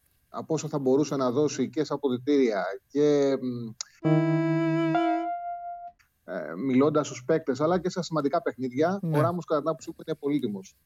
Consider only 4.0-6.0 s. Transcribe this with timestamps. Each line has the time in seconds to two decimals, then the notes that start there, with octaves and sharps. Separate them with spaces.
4.05 D#3 E4
4.95 F5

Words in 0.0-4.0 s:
από όσο θα μπορούσε να δώσει και σε αποδητήρια και μ,